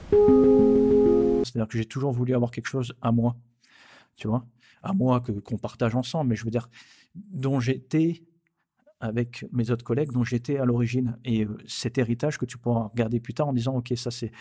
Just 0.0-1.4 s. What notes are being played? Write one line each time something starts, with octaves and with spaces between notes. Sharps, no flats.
G#4
C4
G#4
A3
G#4
G#4
F4
G#4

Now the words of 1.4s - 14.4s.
C'est-à-dire que j'ai toujours voulu avoir quelque chose à moi tu vois, à moi que qu'on partage ensemble, mais je veux dire dont j'étais avec mes autres collègues dont j'étais à l'origine. Et euh, cet héritage que tu pourras regarder plus tard en disant ok ça c'est